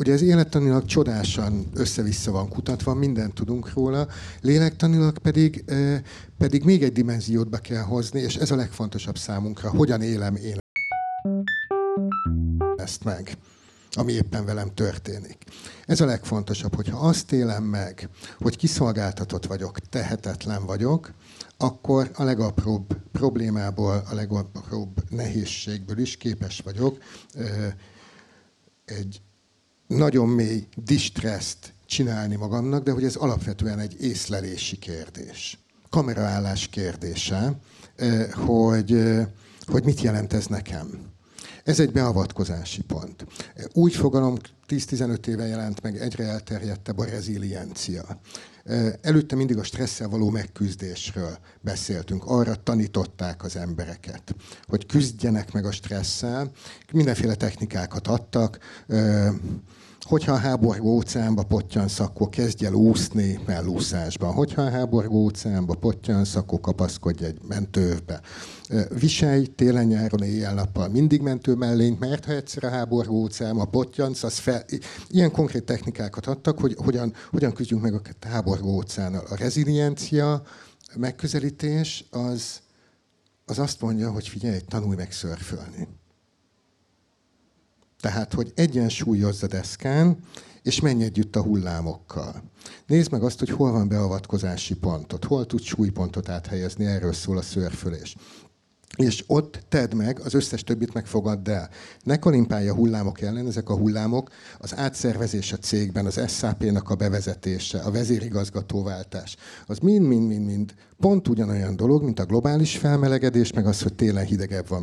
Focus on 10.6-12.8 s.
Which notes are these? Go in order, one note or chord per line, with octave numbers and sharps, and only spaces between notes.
C#7
F#5
G3
A6
G4
G3
E6
E2
G4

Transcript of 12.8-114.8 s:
ezt meg ami éppen velem történik. Ez a legfontosabb, hogyha azt élem meg, hogy kiszolgáltatott vagyok, tehetetlen vagyok, akkor a legapróbb problémából, a legapróbb nehézségből is képes vagyok egy nagyon mély distresszt csinálni magamnak, de hogy ez alapvetően egy észlelési kérdés. Kameraállás kérdése, hogy, hogy mit jelent ez nekem. Ez egy beavatkozási pont. Úgy fogalom, 10-15 éve jelent meg egyre elterjedtebb a reziliencia. Előtte mindig a stresszel való megküzdésről beszéltünk. Arra tanították az embereket, hogy küzdjenek meg a stresszel. Mindenféle technikákat adtak hogyha a háborgó óceánba pottyansz, akkor kezdj el úszni mellúszásban. Hogyha a háborgó óceánba pottyansz, akkor kapaszkodj egy mentővbe. Viselj télen-nyáron éjjel-nappal mindig mentő mellényt, mert ha egyszer a háborgó óceánba pottyansz, az fel... Ilyen konkrét technikákat adtak, hogy hogyan, hogyan küzdjünk meg a háborgó óceánnal. A reziliencia megközelítés az, az azt mondja, hogy figyelj, tanulj meg szörfölni. Tehát, hogy egyensúlyozz a deszkán, és menj együtt a hullámokkal. Nézd meg azt, hogy hol van beavatkozási pontot, hol tud súlypontot áthelyezni, erről szól a szörfölés és ott tedd meg, az összes többit megfogadd el. Ne kalimpálja hullámok ellen, ezek a hullámok, az átszervezés a cégben, az SAP-nak a bevezetése, a vezérigazgatóváltás, az mind-mind-mind-mind pont ugyanolyan dolog, mint a globális felmelegedés, meg az, hogy télen hidegebb van,